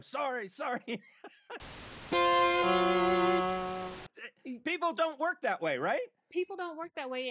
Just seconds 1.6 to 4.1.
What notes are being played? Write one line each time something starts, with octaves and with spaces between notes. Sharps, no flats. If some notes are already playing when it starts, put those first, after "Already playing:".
F4 C5
F#3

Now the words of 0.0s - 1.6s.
Sorry, sorry.